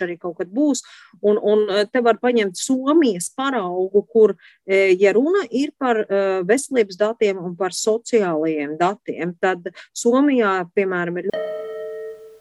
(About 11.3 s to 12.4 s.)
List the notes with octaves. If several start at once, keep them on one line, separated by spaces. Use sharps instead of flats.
A4 D#5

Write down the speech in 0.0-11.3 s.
arī kaut kad būs. Un, un te var paņemt Somijas paraugu, kur, ja runa ir par veselības datiem un par sociālajiem datiem, tad Somijā, piemēram, ir